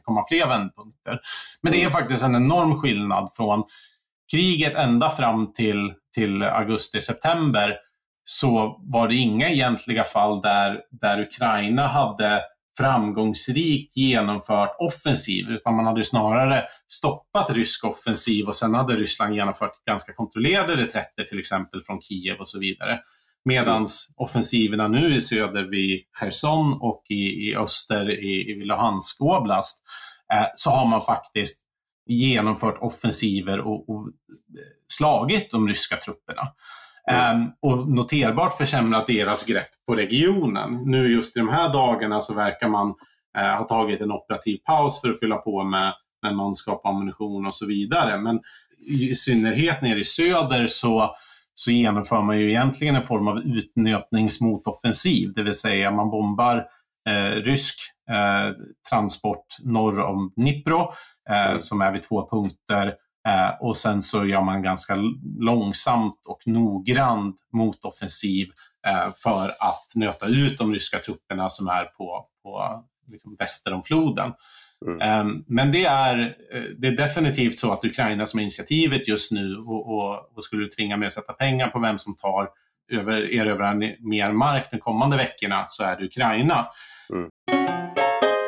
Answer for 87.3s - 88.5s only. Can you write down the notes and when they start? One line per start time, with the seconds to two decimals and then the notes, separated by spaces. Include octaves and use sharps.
87.48 C#4 F#4
87.67 F3
87.96 A4 C#5 E5 F5 A#5
88.22 G#4 C5 D#5